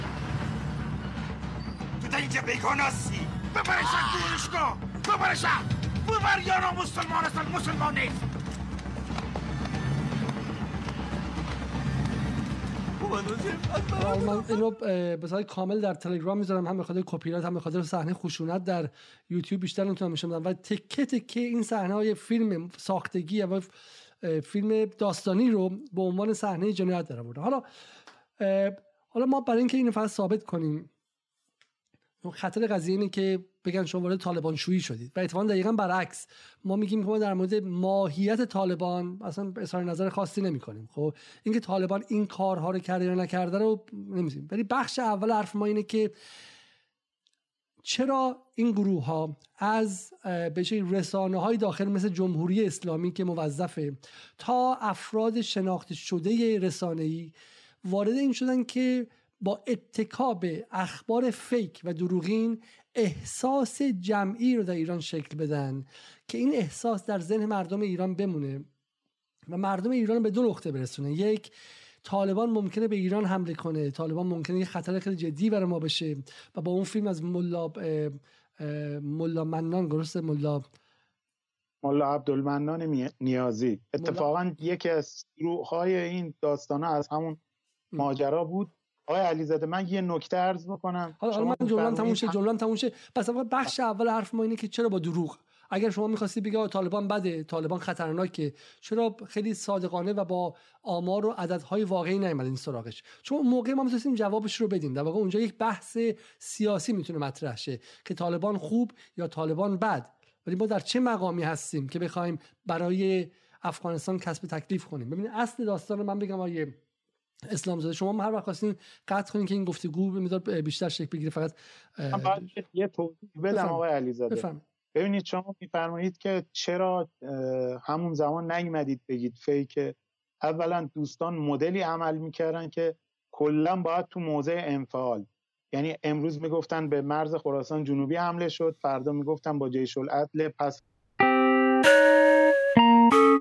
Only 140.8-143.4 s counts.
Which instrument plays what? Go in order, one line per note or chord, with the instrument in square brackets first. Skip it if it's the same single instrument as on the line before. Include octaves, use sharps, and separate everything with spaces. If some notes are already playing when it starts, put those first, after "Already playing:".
[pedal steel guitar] C4 G4
[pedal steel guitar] D#4 F#6 [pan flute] C#5
[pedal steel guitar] A#3 A#5
[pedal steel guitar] C#4 C#6 D#6 [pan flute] A4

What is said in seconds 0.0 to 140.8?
اینجا بیگان هستی. ببرشن دورش کن ببرشن ببر یانا مسلمان هستن. مسلمان نیست. من اینو به کامل در تلگرام می‌ذارم. هم به خاطر کپی هم به خاطر صحنه خشونت در یوتیوب بیشتر نمی‌تونم نشون بدم و تکه تکه این صحنه های فیلم ساختگی و فیلم داستانی رو به عنوان صحنه جنایت در آورده حالا حالا ما برای اینکه اینو فقط ثابت کنیم خطر قضیه اینه که بگن شما وارد طالبان شویی شدید. و اتفاقا دقیقا برعکس. ما میگیم که ما در مورد ماهیت طالبان اصلا اظهار نظر خاصی نمی کنیم خب اینکه طالبان این کارها رو کرده یا نکرده رو نمی‌دونیم. ولی بخش اول حرف ما اینه که چرا این گروه ها از به رسانه های داخل مثل جمهوری اسلامی که موظفه تا افراد شناخته شده رسانه ای وارد این شدن که با اتکاب اخبار فیک و دروغین احساس جمعی رو در ایران شکل بدن که این احساس در ذهن مردم ایران بمونه و مردم ایران به دو نقطه برسونه. یک طالبان ممکنه به ایران حمله کنه. طالبان ممکنه یه خطر خیلی جدی برای ما بشه و با اون فیلم از ملا ملا منان درسته؟ ملا ملا عبدالمنان نیازی. اتفاقا یکی از های این داستانه از همون ماجرا بود. آقای علیزاده من یه نکته عرض بکنم. حالا من جملم تموم شه جملم تموم شه. پس بخش اول حرف ما اینه که چرا با دروغ؟ اگر شما می‌خواستی بگی طالبان بده طالبان خطرناکه. چرا خیلی صادقانه و با آمار و عددهای واقعی نیومدین سراغش؟ چون موقع ما می‌تونستیم جوابش رو بدیم. در واقع اونجا یک بحث سیاسی می‌تونه مطرح شه که طالبان خوب یا طالبان بد. ولی ما در چه مقامی هستیم که بخوایم برای افغانستان کسب تکلیف کنیم؟ ببینید اصل داستان رو من بگم آیه اسلام زاده. شما هر وقت خواستین قطع کنین که این گفتگو به بیشتر شکل بگیره فقط یه توضیح بدم آقای علیزاده. ببینید شما میفرمایید که چرا همون زمان نیومدید بگید فیک. اولا دوستان مدلی عمل می‌کردن که کلا باید تو موضع انفعال. یعنی امروز می‌گفتن به مرز خراسان جنوبی حمله شد فردا می‌گفتن با جیش العدل پس